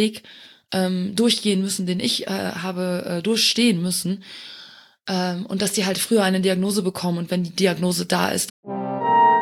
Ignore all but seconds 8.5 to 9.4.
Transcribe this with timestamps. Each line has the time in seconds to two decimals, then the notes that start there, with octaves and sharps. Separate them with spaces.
8.66 C3 F3 G3
9.00 A#1 A3 A#4 G5 A#5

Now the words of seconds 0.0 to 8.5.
Weg ähm, durchgehen müssen, den ich äh, habe äh, durchstehen müssen. Ähm, und dass die halt früher eine Diagnose bekommen und wenn die Diagnose da ist,